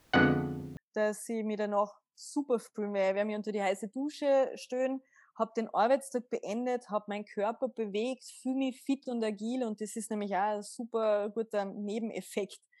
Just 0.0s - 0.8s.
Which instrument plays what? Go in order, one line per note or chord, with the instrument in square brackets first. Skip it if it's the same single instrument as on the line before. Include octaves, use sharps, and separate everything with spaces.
[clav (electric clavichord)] F2 D3 G#3 B3 F#5